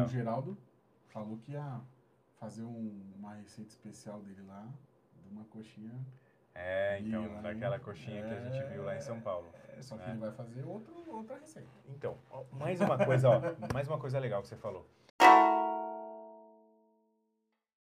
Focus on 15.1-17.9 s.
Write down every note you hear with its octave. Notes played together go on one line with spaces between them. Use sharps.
A3 E4 F#4 A#4